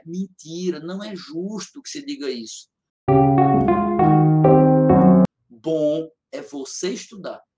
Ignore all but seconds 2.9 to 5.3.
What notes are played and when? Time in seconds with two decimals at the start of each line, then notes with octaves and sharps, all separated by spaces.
3.08 C#3 G4
3.38 F#4
3.54 G#3
3.68 F4
3.99 D#3 F#4
4.44 C4 G4
4.89 F#2 F#4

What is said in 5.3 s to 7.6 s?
Bom é você estudar.